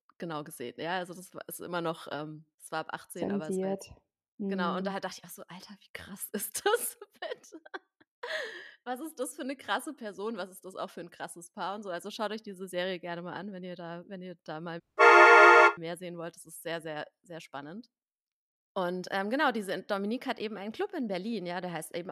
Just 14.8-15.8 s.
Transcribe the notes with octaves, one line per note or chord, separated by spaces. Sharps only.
F4 G#4 A#4 D#5 A5 C#6